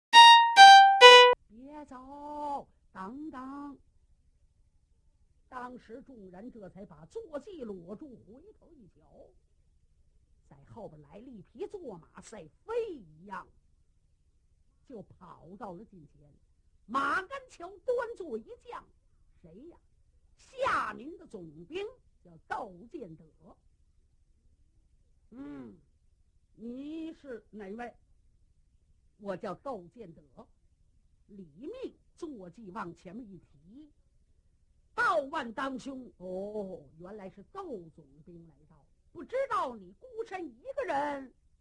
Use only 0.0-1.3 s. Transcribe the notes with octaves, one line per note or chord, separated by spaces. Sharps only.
A#5
G5
B4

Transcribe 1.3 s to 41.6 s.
别走，等等。当时众人这才把坐骑裸住，回头一瞧，在后边来了一匹坐马，赛飞一样，就跑到了近前。马鞍桥端坐一将，谁呀？夏明的总兵叫窦建德。嗯，你是哪位？我叫窦建德。李密坐骑往前面一提，道万当兄，哦，原来是窦总兵来到，不知道你孤身一个人